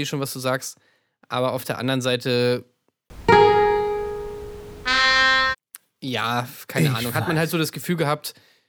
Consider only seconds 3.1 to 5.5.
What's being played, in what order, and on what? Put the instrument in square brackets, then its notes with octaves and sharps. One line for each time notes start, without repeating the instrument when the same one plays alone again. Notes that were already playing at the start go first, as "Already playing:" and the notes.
[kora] G#4 A#4
[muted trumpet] C4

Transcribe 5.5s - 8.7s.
ja, keine Ahnung, hat man halt so das Gefühl gehabt,